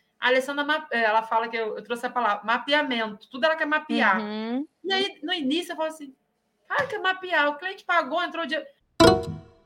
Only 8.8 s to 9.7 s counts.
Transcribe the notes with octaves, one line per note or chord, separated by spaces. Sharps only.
E4 F#4 A#4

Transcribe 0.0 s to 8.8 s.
A Alessandra, é, ela fala que eu, eu, trouxe a palavra mapeamento, tudo ela quer mapear. Uhum. E aí, no início, eu falo assim: ah, quer mapear, o cliente pagou, entrou o dia.